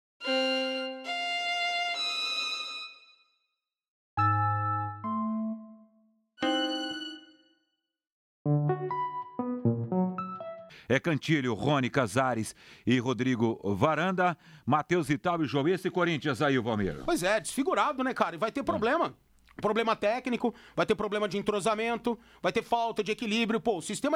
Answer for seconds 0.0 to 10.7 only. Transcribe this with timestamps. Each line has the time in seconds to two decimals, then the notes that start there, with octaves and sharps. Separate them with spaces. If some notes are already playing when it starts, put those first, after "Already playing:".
0.23 C4 F6
1.05 F5
1.97 D#6 E6
4.17 G#2 G#5 E6 A6
5.04 A3 C6
6.43 C4 D#4 E4 F#6
8.46 D3
8.69 F#4
8.91 B5
9.39 B3
9.65 A#2
9.92 F#3
10.18 E6
10.40 E5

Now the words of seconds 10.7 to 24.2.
é Cantilho, Rony Casares e Rodrigo Varanda, Matheus Vital e João, esse Corinthians aí, o Valmir. Pois é, desfigurado, né, cara? E vai ter problema. Problema técnico, vai ter problema de entrosamento, vai ter falta de equilíbrio. Pô, o sistema